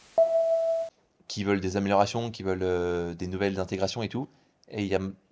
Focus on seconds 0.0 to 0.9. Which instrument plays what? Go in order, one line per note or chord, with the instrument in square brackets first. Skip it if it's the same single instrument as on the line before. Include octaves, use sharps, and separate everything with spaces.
[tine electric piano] E5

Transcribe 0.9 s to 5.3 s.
qui veulent des améliorations, qui veulent euh, des nouvelles intégrations et tout. Et il y a